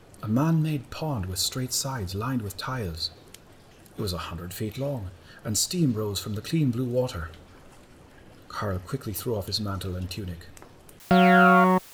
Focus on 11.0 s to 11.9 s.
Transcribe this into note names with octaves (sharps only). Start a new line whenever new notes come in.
F#3 F5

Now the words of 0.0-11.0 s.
a man made pond with straight sides lined with tiles. It was a hundred feet long, and steam rose from the clean blue water. Karl quickly threw off his mantle and tunic.